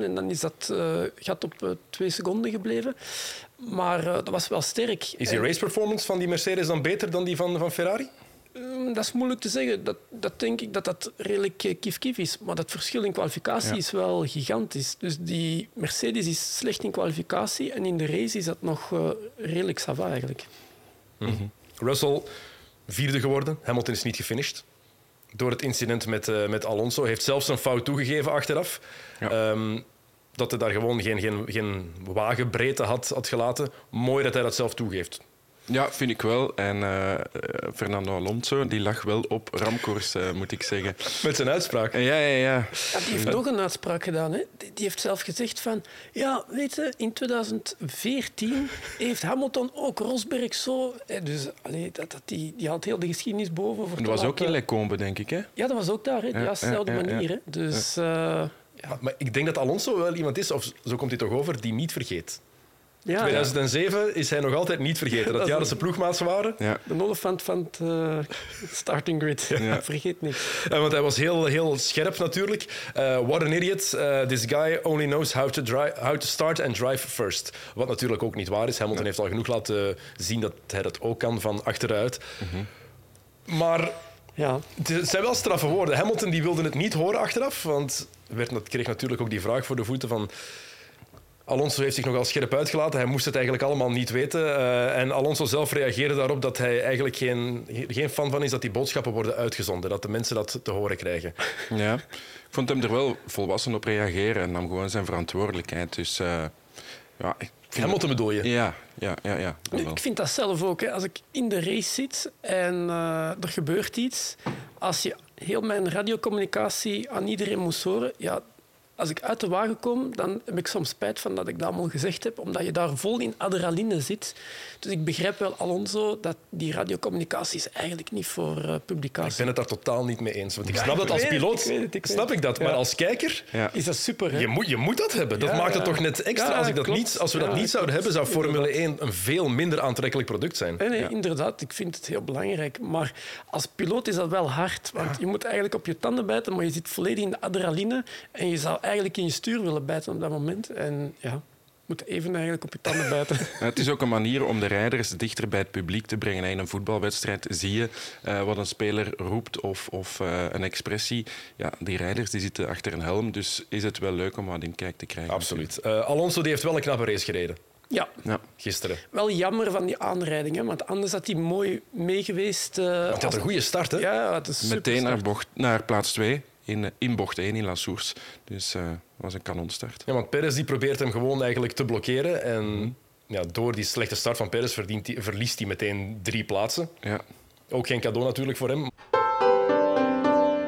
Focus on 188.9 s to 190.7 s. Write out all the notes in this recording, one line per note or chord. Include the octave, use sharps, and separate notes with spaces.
A4 C5
G4 B4
D4
C4
D4